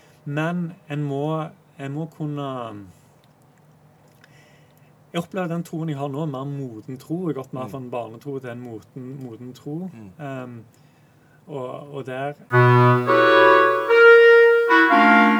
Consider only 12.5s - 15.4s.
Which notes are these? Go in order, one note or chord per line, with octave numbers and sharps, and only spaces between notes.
B2 B3
E4 F#4 G4 A4 B4 C#5
A#4
E4 F#4
A3 C#4 D4 F4 A#4 F5